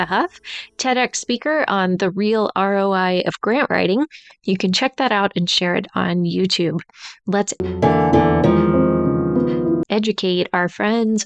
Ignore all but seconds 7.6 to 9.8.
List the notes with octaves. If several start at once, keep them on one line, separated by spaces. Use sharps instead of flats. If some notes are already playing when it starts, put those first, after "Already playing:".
Already playing: F2 F#3
D3 E3 A#3
E2 D3 E3
D#3 F3 G#3
C4
C#3
B3
E4